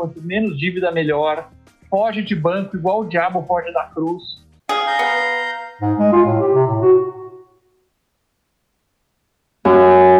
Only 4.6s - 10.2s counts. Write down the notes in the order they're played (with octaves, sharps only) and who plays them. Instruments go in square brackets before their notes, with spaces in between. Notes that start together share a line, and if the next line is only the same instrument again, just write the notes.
[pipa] G#4 [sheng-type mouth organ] F5
[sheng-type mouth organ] F5 A#5 G6
[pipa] B3
[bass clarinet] G#2
G#3
F4
A2
G4
C3
A2
F#4
[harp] F#2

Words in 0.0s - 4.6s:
Quanto menos dívida, melhor. Foge de banco, igual o diabo foge da cruz.